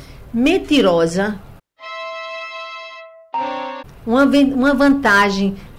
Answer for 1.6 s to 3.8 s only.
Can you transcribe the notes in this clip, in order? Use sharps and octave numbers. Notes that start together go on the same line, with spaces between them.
E5 C6 E6
C4 D4 C#5 A#5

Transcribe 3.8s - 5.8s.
uma, uma vantagem